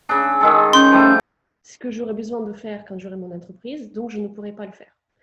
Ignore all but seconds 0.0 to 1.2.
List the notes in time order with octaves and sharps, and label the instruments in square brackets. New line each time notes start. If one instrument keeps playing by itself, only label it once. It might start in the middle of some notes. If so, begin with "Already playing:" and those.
[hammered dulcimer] C#3 D4 [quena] E6
[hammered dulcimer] D#3 G#3 A4
[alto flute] C#4 [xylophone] C6 [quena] G6
[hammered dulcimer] F3 G3 A3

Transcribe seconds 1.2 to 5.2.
ce que j'aurais besoin de faire quand j'aurai mon entreprise, donc je ne pourrai pas le faire.